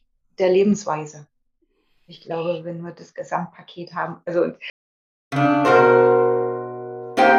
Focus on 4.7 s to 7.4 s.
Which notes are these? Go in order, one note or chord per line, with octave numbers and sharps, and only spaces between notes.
C#3 D4
B2 F#4 A#4 C5
A#3 D#4 G4 C5 G5